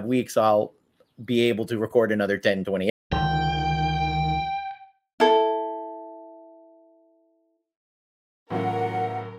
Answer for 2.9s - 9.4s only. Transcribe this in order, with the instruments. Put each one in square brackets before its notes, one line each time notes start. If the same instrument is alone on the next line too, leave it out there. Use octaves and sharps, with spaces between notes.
[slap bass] C#2 D3 F3 [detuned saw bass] D#3 [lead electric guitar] G5
[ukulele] E4 A4
[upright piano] A2 C#3 [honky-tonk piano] E3 F#3 F4 [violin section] A#4 [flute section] F#5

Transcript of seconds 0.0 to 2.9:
weeks, I'll be able to record another 10, 20